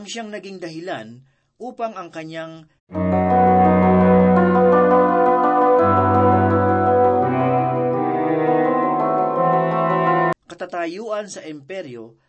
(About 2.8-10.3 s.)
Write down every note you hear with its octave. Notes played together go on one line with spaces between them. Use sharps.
F#2 D#4
F#3
B3
F#3
D#4
F#3
B3
F#3
F4
B3
D4
B3
F4
B3
D4
B3
G2 E4
F#3
B3
F#3
E4
F#3
B3
F#3
C3 G4
B3
E4
B3
D#3 G4
B3
E4
B3
C4
F#3
A3
F#3
E3 C4
F#3
A3
F#3
F4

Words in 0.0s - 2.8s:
siyang naging dahilan upang ang kanyang